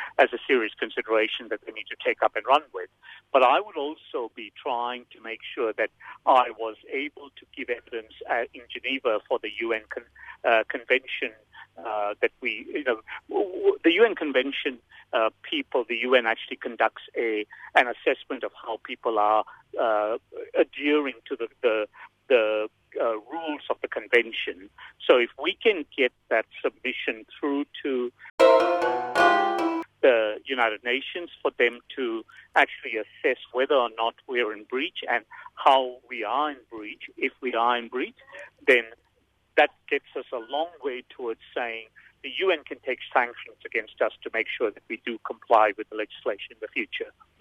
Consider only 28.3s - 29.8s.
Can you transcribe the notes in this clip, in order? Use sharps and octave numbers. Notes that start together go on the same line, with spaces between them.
A#4 C5 E5
F4
B2
G#3 F4 G4
E4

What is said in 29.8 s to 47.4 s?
the United Nations for them to actually assess whether or not we're in breach and how we are in breach, if we are in breach, then that gets us a long way towards saying the UN can take sanctions against us to make sure that we do comply with the legislation in the future.